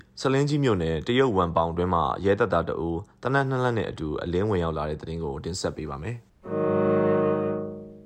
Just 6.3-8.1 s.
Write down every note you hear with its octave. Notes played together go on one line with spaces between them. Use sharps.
G#2 D#3 F#3